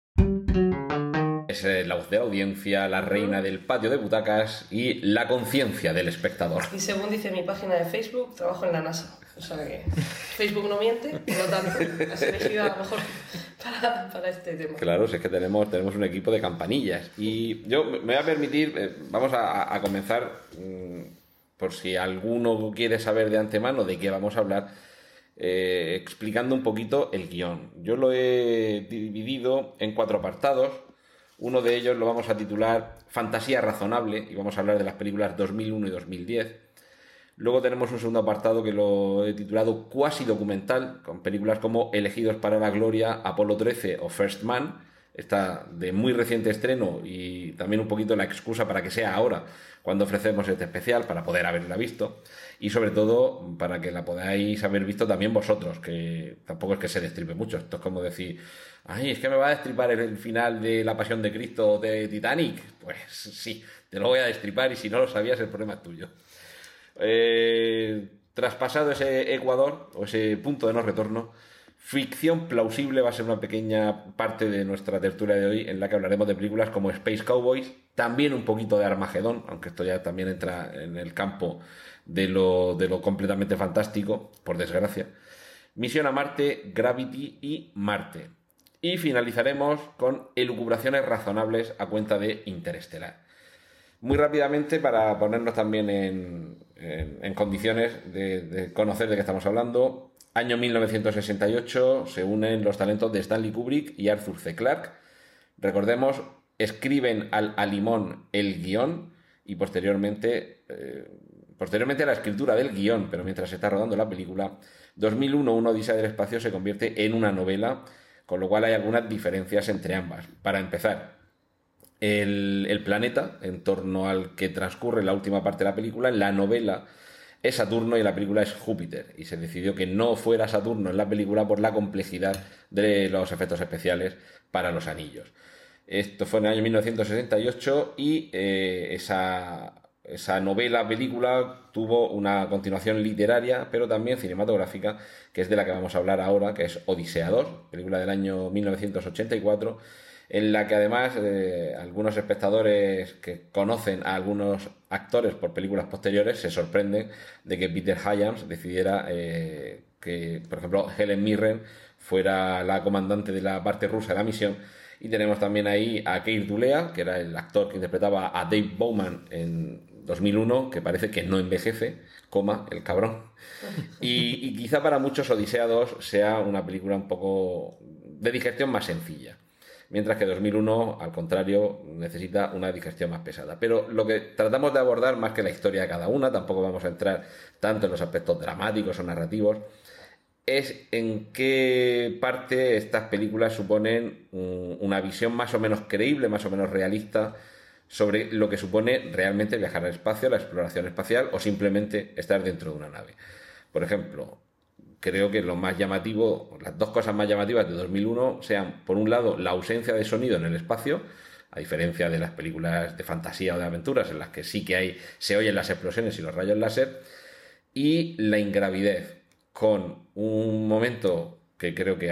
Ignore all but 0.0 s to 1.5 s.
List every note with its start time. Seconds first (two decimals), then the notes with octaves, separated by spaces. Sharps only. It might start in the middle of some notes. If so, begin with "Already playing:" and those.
0.18 G3
0.48 G3
0.54 F#3
0.71 C#3
0.90 D3
1.14 D#3